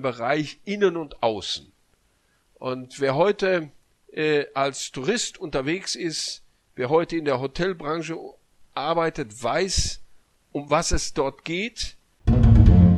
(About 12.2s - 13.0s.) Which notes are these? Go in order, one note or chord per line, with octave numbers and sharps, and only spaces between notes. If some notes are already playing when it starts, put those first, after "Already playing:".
A#2
B2
A#2
G#2
F2